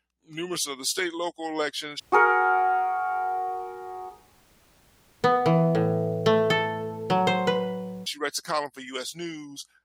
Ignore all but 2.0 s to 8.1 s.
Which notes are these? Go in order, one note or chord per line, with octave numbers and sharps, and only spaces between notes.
F#4 G#4 A#4 F#5
B3
E3
A2
A3
A4
F#3
C5
B4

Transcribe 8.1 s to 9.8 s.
She writes a column for U.S. News.